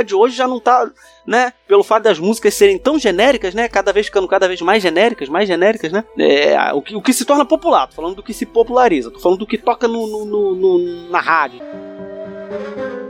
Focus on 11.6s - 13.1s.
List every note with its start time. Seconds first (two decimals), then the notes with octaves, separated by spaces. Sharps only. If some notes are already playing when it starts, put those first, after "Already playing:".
Already playing: D4 D#5
11.73 G3
11.99 G3
12.25 G3
12.50 G#3 D5
12.59 C5
12.64 C#5
12.77 C4 C5
12.89 B4